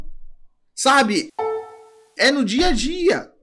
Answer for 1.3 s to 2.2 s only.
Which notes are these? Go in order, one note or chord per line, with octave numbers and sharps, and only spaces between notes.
A4